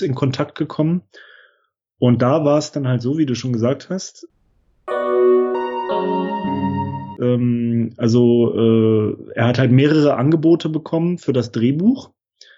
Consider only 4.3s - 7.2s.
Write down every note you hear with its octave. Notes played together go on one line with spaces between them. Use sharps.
B3 F#4 D5 D#5
B4 A#5
F#3 G#3 C#4
G2 C#3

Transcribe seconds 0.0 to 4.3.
in Kontakt gekommen. Und da war es dann halt so, wie du schon gesagt hast.